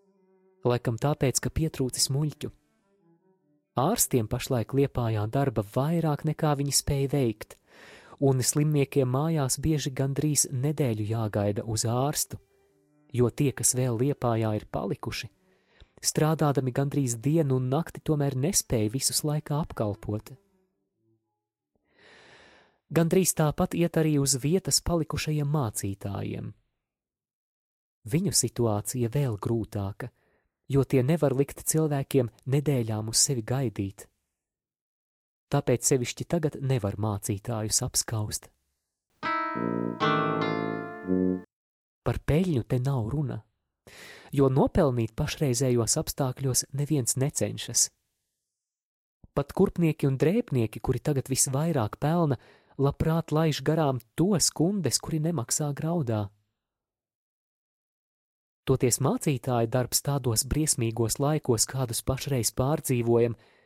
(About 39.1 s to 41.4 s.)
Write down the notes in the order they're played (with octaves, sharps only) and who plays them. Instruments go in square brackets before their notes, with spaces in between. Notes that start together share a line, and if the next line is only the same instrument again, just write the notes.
[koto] D#4 E4
[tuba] A#1
[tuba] A1 [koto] D#3 A3 D4
[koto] F4
[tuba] F#2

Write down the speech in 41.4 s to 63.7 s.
Par peļņu te nav runa, jo nopelnīt pašreizējos apstākļos neviens necenšas. Pat kurpnieki un drēbnieki, kuri tagad visvairāk pelna, labprāt laiž garām tos kundes, kuri nemaksā graudā. Toties mācītāja darbs tādos briesmīgos laikos, kādus pašreiz pārdzīvojam,